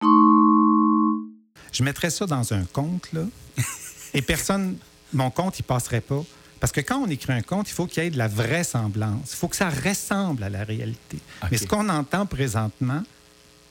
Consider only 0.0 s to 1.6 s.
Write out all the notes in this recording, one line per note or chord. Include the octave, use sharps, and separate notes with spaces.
A3 D#4 C6 C#6